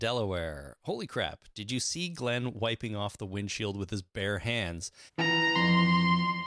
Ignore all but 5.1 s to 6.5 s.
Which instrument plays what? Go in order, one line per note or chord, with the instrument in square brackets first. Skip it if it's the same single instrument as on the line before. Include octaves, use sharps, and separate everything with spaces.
[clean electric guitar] E3 [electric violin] A#5
[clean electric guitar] F2 [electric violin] C6